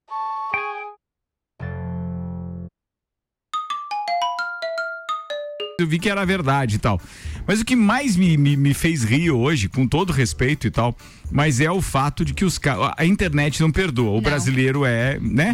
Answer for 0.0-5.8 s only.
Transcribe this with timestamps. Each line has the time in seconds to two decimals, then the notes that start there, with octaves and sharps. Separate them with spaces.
0.11 A5 C#6
0.54 G#4 G5 G#5
1.59 F1 F2 A6
3.54 D#6
3.70 D6
3.91 G#5
4.08 F5
4.22 B5
4.39 F6
4.62 E5
4.78 F6
5.09 D#6
5.30 D5
5.60 G#4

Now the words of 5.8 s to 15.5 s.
eu vi que era verdade e tal. Mas o que mais me, me, me fez rir hoje, com todo respeito e tal, mas é o fato de que os a internet não perdoa, o Não. brasileiro é, né?